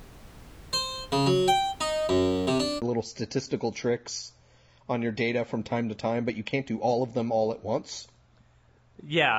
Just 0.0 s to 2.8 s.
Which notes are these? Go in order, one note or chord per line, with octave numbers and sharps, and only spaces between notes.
C5
C#3
F#3
G5
D#4
F#2
C3
D4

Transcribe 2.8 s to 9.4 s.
little statistical tricks on your data from time to time, but you can't do all of them all at once. Yeah,